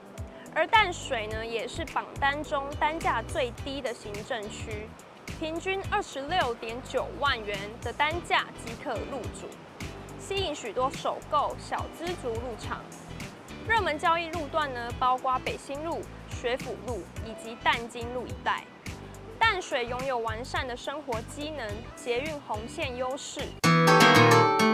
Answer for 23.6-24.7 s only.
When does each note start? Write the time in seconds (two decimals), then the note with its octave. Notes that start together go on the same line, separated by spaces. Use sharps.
23.64 E3 B3
23.87 D#4 G4 A4 C#5
24.00 D#3 G3 A#3 B3 E4
24.15 A#2 D#4
24.31 A4 D5
24.59 A3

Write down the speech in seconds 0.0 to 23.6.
而淡水呢，也是榜单中单价最低的行政区。平均二十六点九万元的单价即可入主，吸引许多首购小资族入场。热门交易路段呢，包括北新路、学府路以及淡金路一带。淡水拥有完善的生活机能、捷运红线优势、